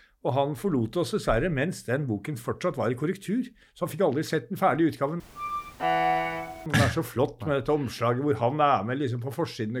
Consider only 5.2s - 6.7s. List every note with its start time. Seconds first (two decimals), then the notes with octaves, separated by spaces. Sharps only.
5.35 D6
5.80 E3 F#5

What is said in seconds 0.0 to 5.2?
Og han forlot oss dessverre mens den boken fortsatt var i korrektur. Så han fikk aldri sett den ferdige utgaven.